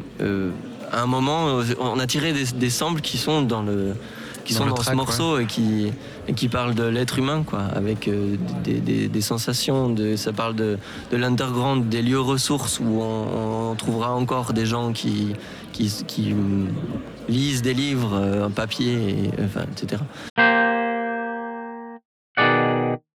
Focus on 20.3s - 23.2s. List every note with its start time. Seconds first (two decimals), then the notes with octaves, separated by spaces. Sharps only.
20.38 A#3 G4 C5
22.37 B2 D#3 A3 G#4 D5 F#5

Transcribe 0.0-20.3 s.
euh, à un moment, on a tiré des, des samples qui sont dans le qui Dans sont dans track, ce morceau et qui et qui parlent de l'être humain quoi avec euh, des, des- des sensations de ça parle de, de l'underground des lieux ressources où on, on trouvera encore des gens qui qui, qui hum, lisent des livres euh, en papier et, enfin etc